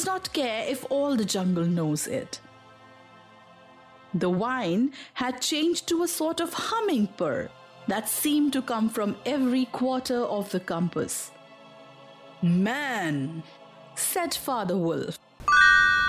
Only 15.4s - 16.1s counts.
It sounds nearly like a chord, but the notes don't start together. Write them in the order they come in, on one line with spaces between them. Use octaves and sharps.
D6 F#6 G6 A#6